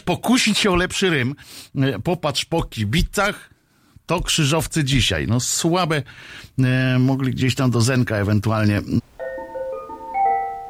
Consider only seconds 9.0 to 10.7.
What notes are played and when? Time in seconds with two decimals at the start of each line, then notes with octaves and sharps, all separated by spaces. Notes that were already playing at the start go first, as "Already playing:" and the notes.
9.20 C5 E5
9.38 E4
9.55 C5
9.72 A4
9.89 E4
10.08 E4
10.14 G5
10.25 A#4 F5
10.42 A#4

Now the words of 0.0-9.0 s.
pokusić się o lepszy rym. E, Popatrz po kibicach, to krzyżowcy dzisiaj. No słabe, e, mogli gdzieś tam do Zenka ewentualnie